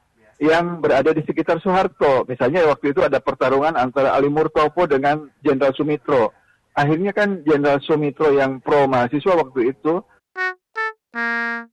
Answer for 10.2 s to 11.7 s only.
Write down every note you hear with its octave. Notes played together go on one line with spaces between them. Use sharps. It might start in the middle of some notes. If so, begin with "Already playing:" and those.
F#4
A4
A#3